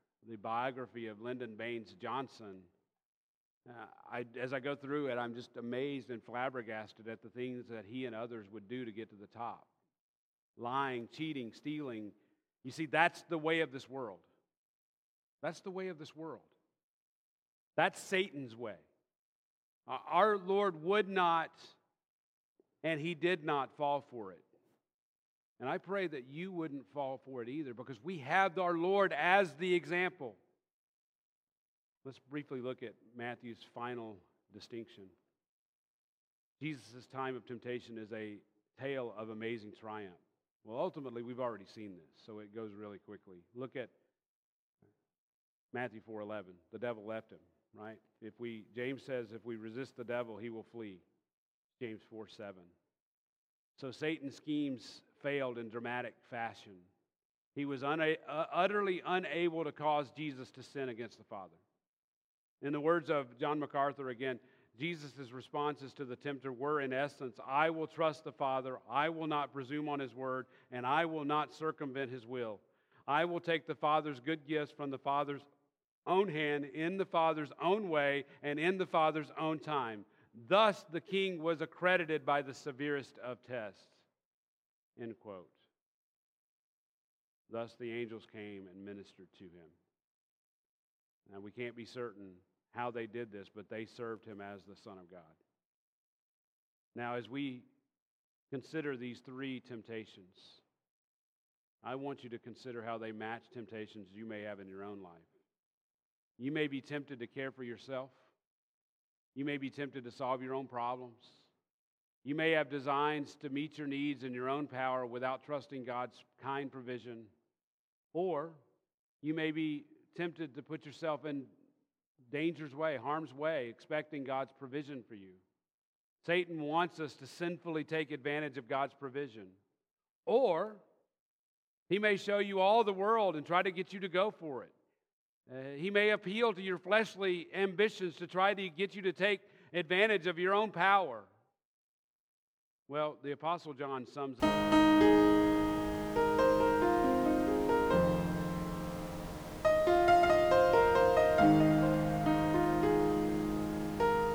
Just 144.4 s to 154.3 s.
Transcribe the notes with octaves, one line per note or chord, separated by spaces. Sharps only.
G#1 G#2 D#3 D#4
D#4
G#4
A#4
C5
A#4
F4
C4
D#4
G#4
A#4
F1 F2 D#3 C5
D#5
F4
F5
F5
D#5
C5
A#4
C5
D#5
G#1 G#2 D#3 F5
D#5
C5
D#4
F4
G#4
A#4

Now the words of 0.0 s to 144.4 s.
the biography of Lyndon Baines Johnson. Uh, I, as I go through it, I'm just amazed and flabbergasted at the things that he and others would do to get to the top lying, cheating, stealing. You see, that's the way of this world. That's the way of this world. That's Satan's way. Uh, our Lord would not, and he did not fall for it. And I pray that you wouldn't fall for it either because we have our Lord as the example. Let's briefly look at Matthew's final distinction. Jesus' time of temptation is a tale of amazing triumph. Well, ultimately, we've already seen this, so it goes really quickly. Look at Matthew 4:11. The devil left him, right? If we James says if we resist the devil, he will flee. James 4:7. So Satan schemes failed in dramatic fashion. He was una- uh, utterly unable to cause Jesus to sin against the Father. In the words of John MacArthur again, Jesus' responses to the tempter were, in essence, I will trust the Father, I will not presume on his word, and I will not circumvent his will. I will take the Father's good gifts from the Father's own hand, in the Father's own way, and in the Father's own time. Thus, the king was accredited by the severest of tests. End quote. Thus the angels came and ministered to him. Now we can't be certain how they did this, but they served him as the Son of God. Now, as we consider these three temptations, I want you to consider how they match temptations you may have in your own life. You may be tempted to care for yourself. You may be tempted to solve your own problems. You may have designs to meet your needs in your own power without trusting God's kind provision. Or you may be tempted to put yourself in danger's way, harm's way, expecting God's provision for you. Satan wants us to sinfully take advantage of God's provision. Or he may show you all the world and try to get you to go for it. Uh, he may appeal to your fleshly ambitions to try to get you to take advantage of your own power. Well, the apostle John sums